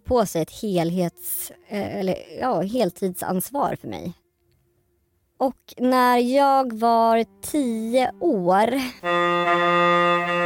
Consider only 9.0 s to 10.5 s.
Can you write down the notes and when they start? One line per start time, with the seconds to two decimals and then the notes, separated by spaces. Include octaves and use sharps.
9.04 F3
9.45 F3
10.26 F3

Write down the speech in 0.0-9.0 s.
på sig ett helhets, eh, eller, ja, heltidsansvar för mig. Och när jag var tio år